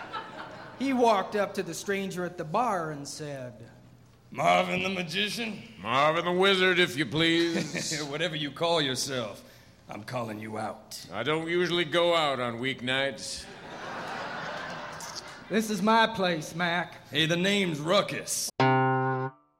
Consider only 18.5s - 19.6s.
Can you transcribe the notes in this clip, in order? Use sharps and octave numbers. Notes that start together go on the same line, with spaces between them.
C3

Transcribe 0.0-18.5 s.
He walked up to the stranger at the bar and said, Marvin the magician? Marvin the Wizard, if you please. Whatever you call yourself, I'm calling you out. I don't usually go out on weeknights. This is my place, Mac. Hey, the name's Ruckus.